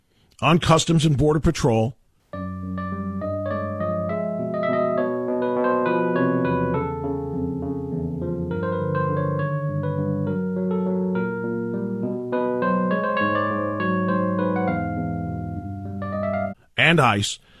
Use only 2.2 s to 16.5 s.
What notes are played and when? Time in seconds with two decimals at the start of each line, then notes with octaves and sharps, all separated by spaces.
2.33 F#2 D5
2.63 F#2
2.78 D5
2.92 G3
3.21 G2 D#5
3.46 C#5
3.51 G#3 D5
3.80 F3 D#5
4.09 G#3 E5
4.39 B2
4.54 D#5
4.63 E5
4.69 B2 D#5
4.98 B2 C#5
5.28 B2
5.42 B4
5.56 B2
5.64 C5
5.86 F3 B4
6.15 C3 C#5
6.45 E2 B4
6.74 C#3 A4
7.04 C#3
7.33 F2
7.62 C#3
7.92 E2
8.22 F3
8.50 G2 A#4
8.63 C5
8.72 B4
8.80 D3
8.95 C5
9.10 D3
9.17 C#5
9.38 D#3 C#5
9.68 G2
9.83 B4
9.98 G2
10.27 F#3 A#4
10.56 F#3
10.71 A4
10.86 F#3
11.15 A#2 A#4
11.44 A#2
11.74 G3
12.03 B2
12.32 B2 B4
12.62 F#3 C5
12.91 G#3 C#5
13.04 C5
13.17 G#2 C#5
13.35 D5
13.50 G#2
13.80 F#3 C#5
14.08 G#2 C5
14.38 G#2 B4
14.56 F#5
14.68 E2 F5
14.97 E2
15.26 B2
15.56 G2
15.85 G3
16.02 D5
16.12 G3 D#5
16.23 E5
16.33 F5